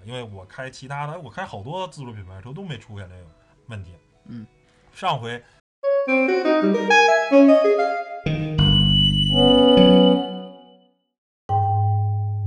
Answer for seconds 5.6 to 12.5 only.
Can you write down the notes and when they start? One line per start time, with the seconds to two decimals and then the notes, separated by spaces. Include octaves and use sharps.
5.84 C#5
6.08 C4
6.28 F#4
6.45 D#4
6.62 G3
6.74 A#4
6.90 G#5
7.08 E5
7.32 C#4
7.48 D#5
7.64 G#4
7.79 F5
8.26 D#3
8.58 G1 F#7
9.31 B3 C#4
9.77 F#3
11.49 G#2 G5